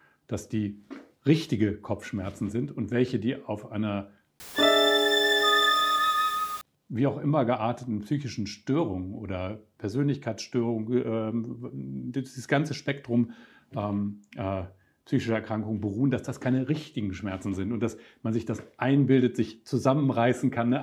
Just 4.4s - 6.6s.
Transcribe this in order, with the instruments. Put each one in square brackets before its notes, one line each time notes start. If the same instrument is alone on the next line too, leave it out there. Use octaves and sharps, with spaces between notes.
[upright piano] D4 D#5 E5 [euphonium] G#4 [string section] A6
[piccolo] D#6